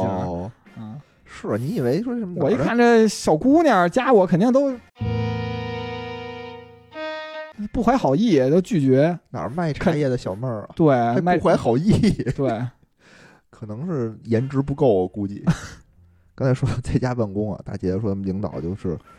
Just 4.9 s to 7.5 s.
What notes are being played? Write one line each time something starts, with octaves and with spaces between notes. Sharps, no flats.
E2 A2 B3 A#4
D#4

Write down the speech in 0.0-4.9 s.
哦啊，是你以为说什么？我一看这小姑娘加我，肯定都